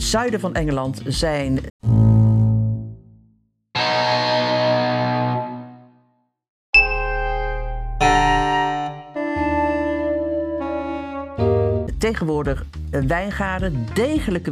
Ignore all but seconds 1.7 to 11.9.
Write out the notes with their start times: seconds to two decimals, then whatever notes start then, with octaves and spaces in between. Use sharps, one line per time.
1.85 A1
3.76 B2 D#4
6.74 D#1 G#4 C5 G5 E7
8.01 D3 G4 A#5
9.16 D4 E4
9.36 D#2 D#4 A5
9.97 D5
10.61 C#4
11.38 E2 G#2 A#3 F#4 G4 D#5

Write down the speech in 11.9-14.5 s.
tegenwoordig wijngaarden, degelijke